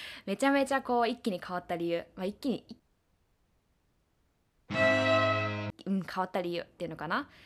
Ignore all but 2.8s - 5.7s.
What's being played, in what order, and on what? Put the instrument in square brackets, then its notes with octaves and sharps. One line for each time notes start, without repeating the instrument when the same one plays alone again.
[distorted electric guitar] G#2 [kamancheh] C4 E5